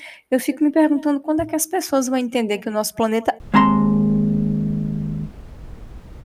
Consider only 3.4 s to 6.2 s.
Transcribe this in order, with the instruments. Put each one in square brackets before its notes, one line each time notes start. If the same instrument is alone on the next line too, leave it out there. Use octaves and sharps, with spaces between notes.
[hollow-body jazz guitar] D#2 G#3 C4 A5 A#5 C6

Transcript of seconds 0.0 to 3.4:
Eu fico me perguntando quando é que as pessoas vão entender que o nosso planeta